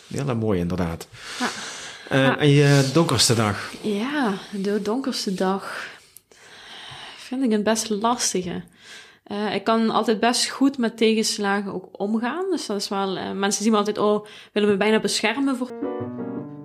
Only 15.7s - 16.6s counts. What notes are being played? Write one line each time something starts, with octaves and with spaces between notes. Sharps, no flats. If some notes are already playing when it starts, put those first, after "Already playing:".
Already playing: A#3
D4 F#4 B4 D5
B2
G3 A#3 C#4
D3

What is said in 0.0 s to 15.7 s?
Hele mooie inderdaad. Ja. Eh, Ja. En je donkerste dag? Ja, de donkerste dag vind ik een best lastige. Eh, ik kan altijd best goed met tegenslagen ook omgaan. Dus dat is wel, eh, mensen zien me altijd, oh, willen me bijna beschermen voor